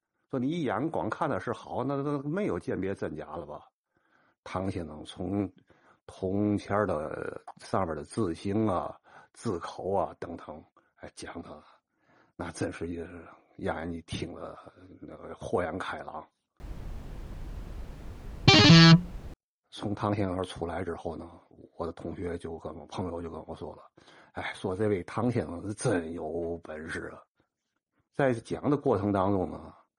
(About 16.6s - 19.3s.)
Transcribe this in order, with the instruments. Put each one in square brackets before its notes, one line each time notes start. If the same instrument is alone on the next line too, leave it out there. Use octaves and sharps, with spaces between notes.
[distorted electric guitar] G4
D#4
G#4
D4
E3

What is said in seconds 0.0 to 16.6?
说你一眼光看的是好，那那没有鉴别真假了吧？唐先生从。铜钱的上面的字形啊、字口啊等等，哎，讲的那真是也是让人听了那个豁然开朗。